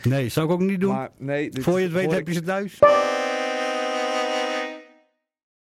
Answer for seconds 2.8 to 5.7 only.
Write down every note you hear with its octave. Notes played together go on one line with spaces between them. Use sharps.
B3 C4 D#4 D5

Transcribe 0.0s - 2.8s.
Nee, zou ik ook niet doen. Maar nee, dit Voor je het weet heb je ze thuis.